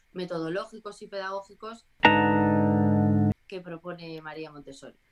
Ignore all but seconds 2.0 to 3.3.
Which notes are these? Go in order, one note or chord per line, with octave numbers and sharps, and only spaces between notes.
G#2 D3 D#4 B4 A5 A#5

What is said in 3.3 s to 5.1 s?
que propone María Montessori.